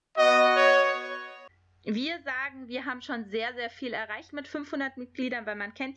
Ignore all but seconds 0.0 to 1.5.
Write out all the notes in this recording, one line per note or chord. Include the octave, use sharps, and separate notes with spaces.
B3 F#4 D#5
C#5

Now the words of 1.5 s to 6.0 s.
wir sagen, wir haben schon sehr, sehr viel erreicht mit 500 Mitgliedern, weil man kennt